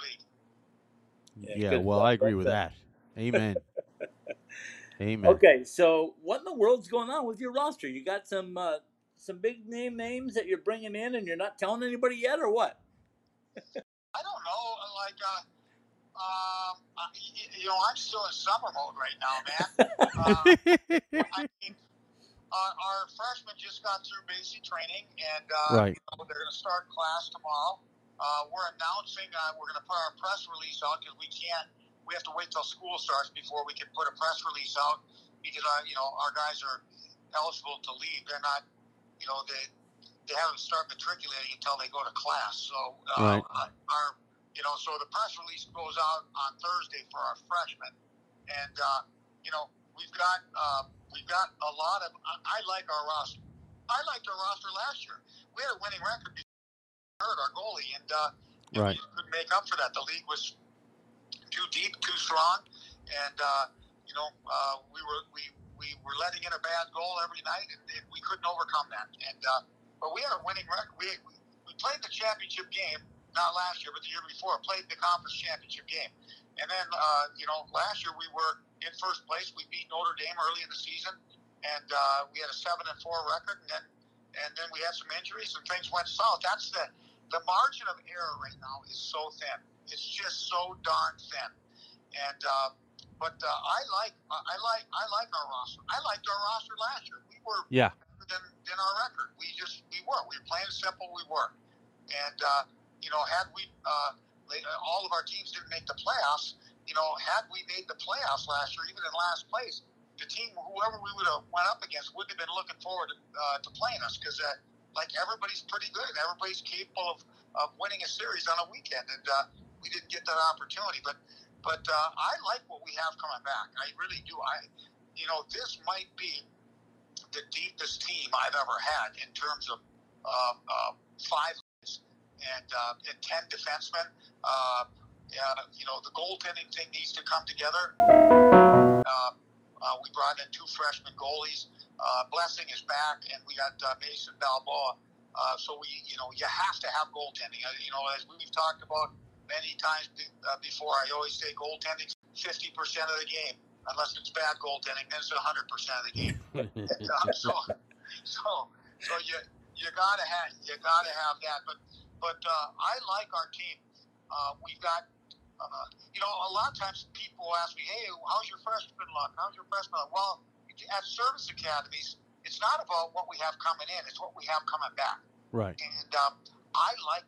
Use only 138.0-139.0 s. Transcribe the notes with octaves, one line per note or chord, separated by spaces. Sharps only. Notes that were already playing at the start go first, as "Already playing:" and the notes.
Already playing: F5
D#4 E5
B3
F#3 F5
B2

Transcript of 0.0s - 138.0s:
league. Yeah. good well. I agree Well with said. that. Amen. Amen. Okay, so what in the world's going on with your roster? You got some uh, some big name names that you're bringing in, and you're not telling anybody yet, or what? I don't know, like. Uh, um, I, you know, I'm still in summer mode right now, man. Uh, I mean, our, our freshmen just got through basic training, and uh, Right. you know, they're going to start class tomorrow. Uh, we're announcing uh, we're going to put our press release out because we can't. We have to wait till school starts before we can put a press release out because our, you know, our guys are eligible to leave. They're not, you know, they they haven't start matriculating until they go to class. So uh, Right. our, you know, so the press release goes out on Thursday for our freshmen, and uh, you know, we've got uh, we've got a lot of. I, I like our roster. I liked our roster last year. We had a winning record hurt our goalie, and uh, Right. we couldn't make up for that. The league was too deep, too strong, and uh, you know, uh, we were we we were letting in a bad goal every night, and, and we couldn't overcome that. And uh, but we had a winning record. We we played the championship game not last year, but the year before. Played the conference championship game, and then uh, you know last year we were in first place. We beat Notre Dame early in the season, and uh, we had a seven and four record, and then and then we had some injuries and things went south. That's the the margin of error right now is so thin. It's just so darn thin, and. Uh, but uh, I like I like I like our roster. I liked our roster last year. We were yeah than, than our record. We just we were we were playing simple. We were, and uh, you know had we uh, all of our teams didn't make the playoffs. You know had we made the playoffs last year, even in last place, the team whoever we would have went up against would have been looking forward to, uh, to playing us because uh, like everybody's pretty good and everybody's capable of, of winning a series on a weekend, and uh, we didn't get that opportunity, but. But uh, I like what we have coming back. I really do. I, you know, this might be the deepest team I've ever had in terms of um, uh, five and, uh, and ten defensemen. Uh, you know, the goaltending thing needs to come together.